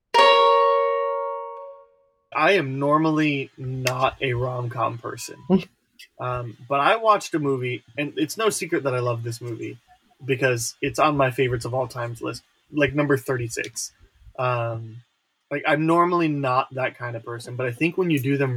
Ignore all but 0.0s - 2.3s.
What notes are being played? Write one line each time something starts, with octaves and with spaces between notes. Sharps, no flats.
A#4 C#5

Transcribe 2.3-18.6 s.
I am normally not a rom com person, um, but I watched a movie, and it's no secret that I love this movie because it's on my favorites of all times list, like number thirty six. Um, like I'm normally not that kind of person, but I think when you do them